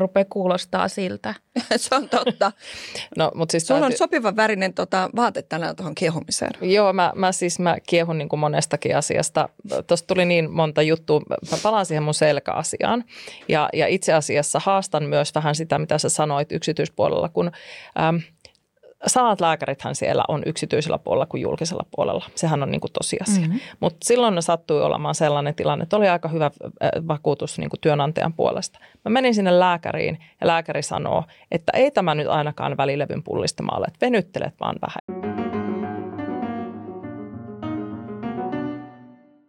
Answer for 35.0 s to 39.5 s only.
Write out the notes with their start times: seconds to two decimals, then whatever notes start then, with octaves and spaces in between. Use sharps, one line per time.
35.08 F#3
35.23 G#2 G#3
35.38 F#3 A#3
35.53 G#2 G#3
35.68 F#3
35.83 G#2
35.98 F#3
36.13 G#2
36.18 D4
36.28 F#3 B3
36.42 G#2 A#3
36.58 F#3
36.73 G#2
36.87 F#3
37.03 A#2 D4
37.18 G#3
37.33 A#2
37.48 G#3
37.63 A#2 D#4
37.77 G#3
37.92 A#2
38.08 G#3
38.23 B2 A#3
38.37 F#3 B3
38.52 B2 D4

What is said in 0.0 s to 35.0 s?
Rupeaa kuulostaa siltä. Se on totta. no, mutta siis Sulla täytyy... on sopiva värinen tota, vaate tänään tuohon kiehumiseen. Joo, mä, mä siis mä kiehun niin kuin monestakin asiasta. Tuosta tuli niin monta juttua. Mä palaan siihen mun selkäasiaan. Ja, ja itse asiassa haastan myös vähän sitä, mitä sä sanoit yksityispuolella, kun... Ähm, samat lääkärithän siellä on yksityisellä puolella kuin julkisella puolella. Sehän on niin kuin tosiasia. Mm-hmm. Mutta silloin ne sattui olemaan sellainen tilanne, että oli aika hyvä vakuutus niin kuin työnantajan puolesta. Mä menin sinne lääkäriin ja lääkäri sanoo, että ei tämä nyt ainakaan välilevyn pullistamalle, että venyttelet vaan vähän.